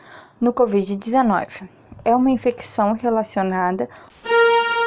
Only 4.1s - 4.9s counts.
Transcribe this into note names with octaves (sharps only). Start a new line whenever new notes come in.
A#4